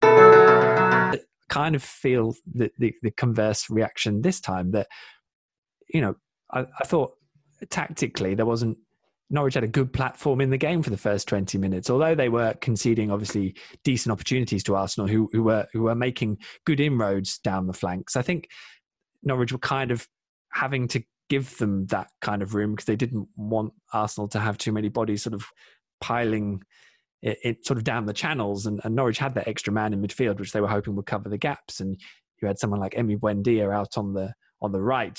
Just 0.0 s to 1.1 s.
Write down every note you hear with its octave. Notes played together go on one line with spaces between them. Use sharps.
B2 A4
F#3
F#3
B2
B2
F#3
B2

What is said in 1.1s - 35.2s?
I kind of feel the, the, the converse reaction this time that you know I, I thought tactically there wasn't Norwich had a good platform in the game for the first 20 minutes, although they were conceding obviously decent opportunities to Arsenal, who, who were who were making good inroads down the flanks. I think Norwich were kind of having to give them that kind of room because they didn't want Arsenal to have too many bodies sort of piling it, it, sort of down the channels. And, and, Norwich had that extra man in midfield, which they were hoping would cover the gaps. And you had someone like Emi Buendia out on the on the right